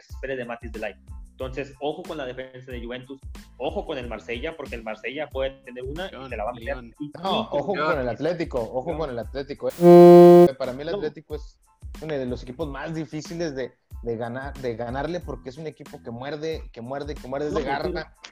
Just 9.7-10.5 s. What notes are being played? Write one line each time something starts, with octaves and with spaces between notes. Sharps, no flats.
F3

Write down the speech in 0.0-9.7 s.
se espere de Matis Delay. Entonces, ojo con la defensa de Juventus, ojo con el Marsella, porque el Marsella puede tener una y se la va a meter. No, ojo con el Atlético, ojo con el Atlético.